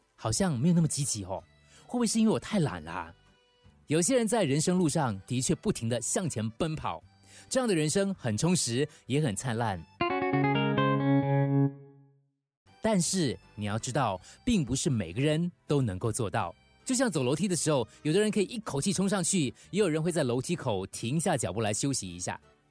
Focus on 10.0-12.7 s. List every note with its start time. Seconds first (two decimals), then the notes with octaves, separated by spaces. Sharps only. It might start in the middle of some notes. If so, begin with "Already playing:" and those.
10.01 F4
10.10 C#4 F#4
10.22 F#4
10.33 C#3 F#4
10.44 G#4
10.55 G#3 A#4
10.77 C#3 C5
11.00 C#4
11.23 C#3